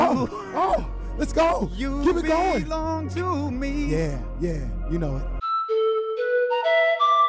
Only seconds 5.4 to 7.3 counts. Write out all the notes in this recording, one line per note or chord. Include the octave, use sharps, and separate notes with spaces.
E6
A4
B4
A#5
E5
D6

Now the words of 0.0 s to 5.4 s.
Oh, oh, let's go. You Keep it going. belong to me. Yeah, yeah, you know it.